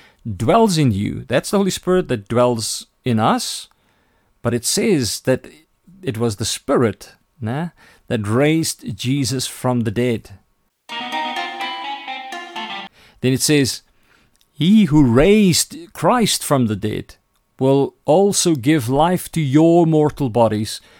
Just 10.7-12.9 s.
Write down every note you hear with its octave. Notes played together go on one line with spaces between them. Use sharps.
D#4
A#3
B3
C4 D#4
B3
C4 F4
C4 E4
C#4
C4
F4
A3 F4
G3